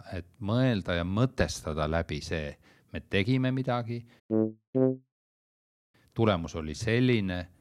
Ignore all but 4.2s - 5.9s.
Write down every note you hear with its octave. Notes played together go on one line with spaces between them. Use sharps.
A2
C3